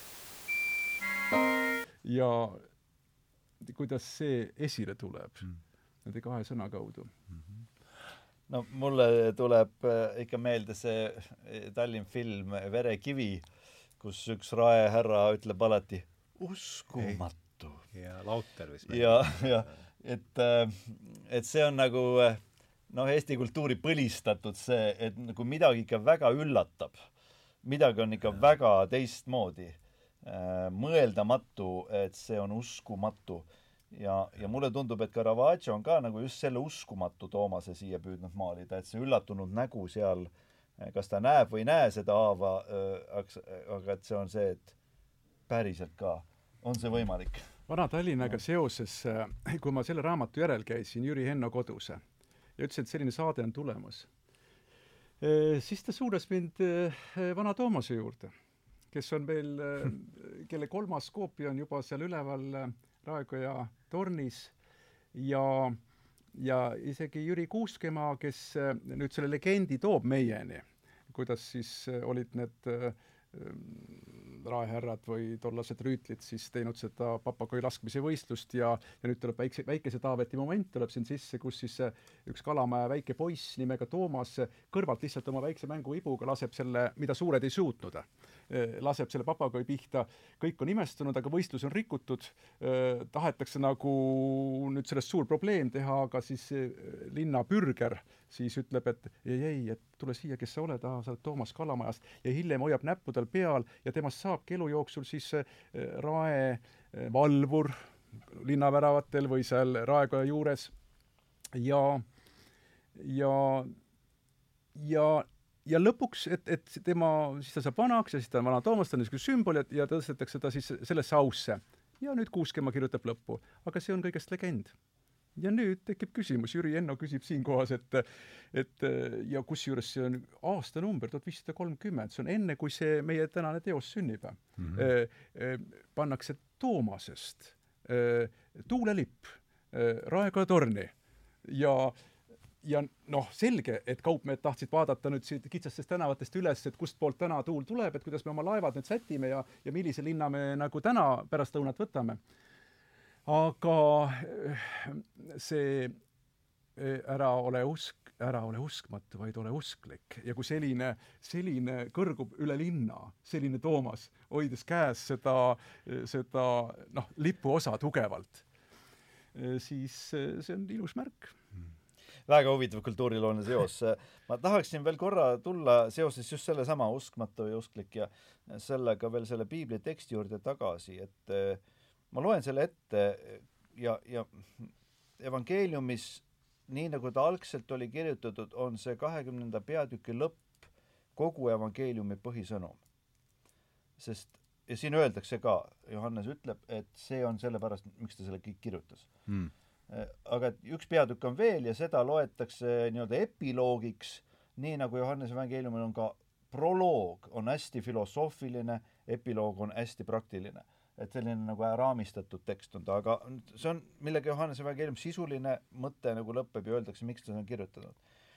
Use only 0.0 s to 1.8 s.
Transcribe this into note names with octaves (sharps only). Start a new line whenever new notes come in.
D7
G3 C#4 C7
C4 A#4 D#5 A#5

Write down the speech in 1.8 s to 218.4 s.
ja kuidas see esile tuleb mm. nende kahe sõna kaudu mm. -hmm no mulle tuleb äh, ikka meelde see äh, Tallinn film Verekivi, kus üks raehärra ütleb alati uskumatu juttu. ja Lauter vist. ja, ja et, äh, et see on nagu äh, noh, Eesti kultuuri põlistatud see, et nagu midagi ikka väga üllatab, midagi on ikka ja. väga teistmoodi, äh, mõeldamatu, et see on uskumatu. ja, ja mulle tundub, et Caravaggio on ka nagu just selle uskumatu Toomase siia püüdnud maalida, et see üllatunud nägu seal, kas ta näeb või ei näe seda haava, aga et see on see, et päriselt ka on see võimalik? Vana-Tallinnaga seoses, äh, kui ma selle raamatu järel käisin Jüri Henno kodus ja ütlesin, et selline saade on tulemas, äh, siis ta suunas mind äh, Vana Toomase juurde, kes on meil, kelle kolmas koopia on juba seal üleval Raekoja tornis ja ja isegi Jüri Kuuskemaa, kes nüüd selle legendi toob meieni, kuidas siis olid need raehärrad või tollased rüütlid siis teinud seda papagoi laskmise võistlust ja, ja nüüd tuleb väikse, väikese Taaveti moment tuleb siin sisse, kus siis üks Kalamaja väike poiss nimega Toomas kõrvalt lihtsalt oma väikse mänguibuga laseb selle, mida suured ei suutnud, laseb selle papagoi pihta, kõik on imestunud, aga võistlus on rikutud, tahetakse nagu nüüd sellest suur probleem teha, aga siis linna pürger siis ütleb, et ei, ei, et tule siia, kes sa oled, aa, sa oled Toomas Kalamajast ja hiljem hoiab näppudel peal ja temast saabki elu jooksul siis äh, rae äh, valvur linnaväravatel või seal raekoja juures ja, ja, ja ja lõpuks, et, et tema, siis ta saab vanaks ja siis ta on vana Toomas, ta on niisugune sümbol ja, ja tõstetakse ta siis sellesse ausse. ja nüüd Kuuskemaa kirjutab lõppu. aga see on kõigest legend ja nüüd tekib küsimus, Jüri Enno küsib siinkohas, et et ja kusjuures see on aastanumber tuhat viissada kolmkümmend, see on enne, kui see meie tänane teos sünnib mm. -hmm. pannakse Toomasest tuulelipp Raekoja torni ja ja noh, selge, et kaupmehed tahtsid vaadata nüüd siit kitsastest tänavatest üles, et kustpoolt täna tuul tuleb, et kuidas me oma laevad nüüd sätime ja, ja millise linna me nagu täna pärastlõunat võtame aga eh, see eh, ära ole usk, ära ole uskmatu, vaid ole usklik. ja kui selline, selline kõrgub üle linna, selline Toomas, hoides käes seda, seda noh, lipuosa tugevalt, eh, siis see on ilus märk väga huvitav kultuuriloone seos. ma tahaksin veel korra tulla seoses just sellesama uskmatu ja usklik ja sellega veel selle piibli teksti juurde tagasi, et ma loen selle ette ja, ja evangeeliumis, nii nagu ta algselt oli kirjutatud, on see kahekümnenda peatüki lõpp kogu evangeeliumi põhisõnum. sest, ja siin öeldakse ka, Johannes ütleb, et see on sellepärast, miks ta selle kõik kirjutas hmm. aga et üks peatükk on veel ja seda loetakse nii-öelda epiloogiks, nii nagu Johannese evangeeliumil on ka proloog, on hästi filosoofiline, epiloog on hästi praktiline et selline nagu raamistatud tekst on ta, aga see on, millega Johannese evangeelium sisuline mõte nagu lõpeb ja öeldakse, miks ta on kirjutanud.